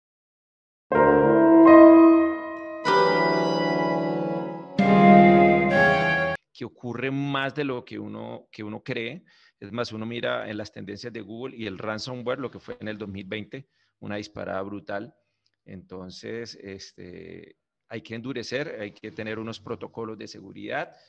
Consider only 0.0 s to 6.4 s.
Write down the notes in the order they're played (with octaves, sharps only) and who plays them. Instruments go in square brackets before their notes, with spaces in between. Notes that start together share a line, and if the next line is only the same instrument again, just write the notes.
[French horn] D2 [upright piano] A#4 C5
[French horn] E4
[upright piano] D#5 C6
[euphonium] D2 [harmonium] E3 F#3 C#4 [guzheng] G4 A#4 B4 [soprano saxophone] B5
[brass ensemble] C#2 [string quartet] D#3 G#3 C4 [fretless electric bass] G3 [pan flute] F5
[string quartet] E2 C#4 G5 [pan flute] C#5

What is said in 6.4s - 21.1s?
que ocurre más de lo que uno, que uno cree. Es más, uno mira en las tendencias de Google y el ransomware, lo que fue en el 2020, una disparada brutal. Entonces, este, hay que endurecer, hay que tener unos protocolos de seguridad.